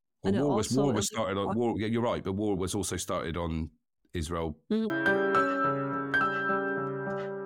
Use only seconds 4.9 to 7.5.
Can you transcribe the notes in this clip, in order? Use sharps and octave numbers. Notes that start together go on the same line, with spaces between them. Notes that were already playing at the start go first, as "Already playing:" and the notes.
Already playing: C#3 E4 G6
G3 G6
C#4 E6
C#3
C#3
G6
G3 E6
G3
C#3
G3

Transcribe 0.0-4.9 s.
Well, And it war was war was started on war. Yeah, you're right, but war was also started on Israel Mhm.